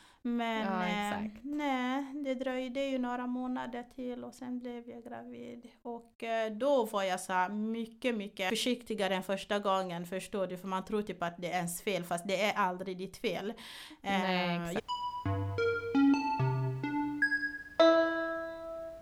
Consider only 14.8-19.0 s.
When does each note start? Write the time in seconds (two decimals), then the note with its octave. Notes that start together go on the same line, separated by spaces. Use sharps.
14.88 B5
15.26 G2
15.58 A#4
15.95 C#4
16.14 A5
16.39 C3
16.84 D4
17.22 G#6
17.80 E4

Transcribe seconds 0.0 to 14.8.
Men Ja, eh, nej, det dröjde ju några månader till och sen blev jag gravid. Och eh, då var jag så mycket, mycket försiktigare än första gången, förstår du? För man tror typ att det är ens fel, fast det är aldrig ditt fel. Eh, Nej, exakt.